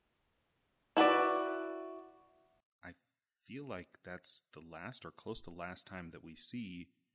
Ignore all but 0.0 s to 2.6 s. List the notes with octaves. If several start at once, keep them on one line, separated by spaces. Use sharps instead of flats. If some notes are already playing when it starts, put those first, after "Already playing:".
E4 F#4 B4 D5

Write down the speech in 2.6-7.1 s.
I feel like that's the last or close to last time that we see